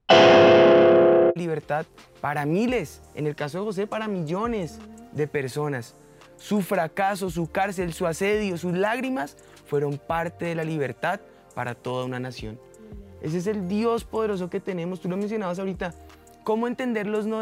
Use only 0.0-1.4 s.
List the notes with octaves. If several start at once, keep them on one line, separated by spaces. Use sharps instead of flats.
F4 G#4 B4 C5 E5 F#5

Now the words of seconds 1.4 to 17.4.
libertad para miles, en el caso de José, para millones de personas. Su fracaso, su cárcel, su asedio, sus lágrimas fueron parte de la libertad para toda una nación. Ese es el Dios poderoso que tenemos. Tú lo mencionabas ahorita. ¿Cómo entender los no